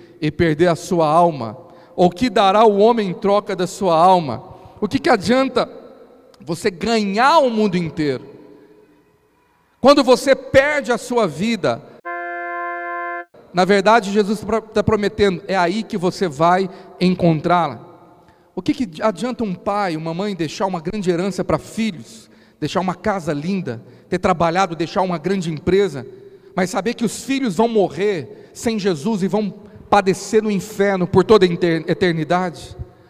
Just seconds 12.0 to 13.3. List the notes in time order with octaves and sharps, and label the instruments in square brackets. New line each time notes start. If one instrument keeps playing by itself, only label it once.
[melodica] F4 C5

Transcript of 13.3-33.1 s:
na verdade, Jesus está prometendo, é aí que você vai encontrá-la. O que, que adianta um pai, uma mãe deixar uma grande herança para filhos, deixar uma casa linda, ter trabalhado, deixar uma grande empresa, mas saber que os filhos vão morrer sem Jesus e vão padecer no inferno por toda a eternidade.